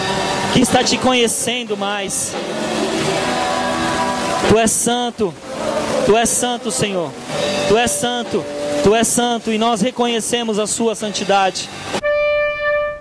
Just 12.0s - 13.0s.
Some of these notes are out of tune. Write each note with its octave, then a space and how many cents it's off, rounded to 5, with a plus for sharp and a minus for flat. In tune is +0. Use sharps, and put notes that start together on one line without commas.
D5 +10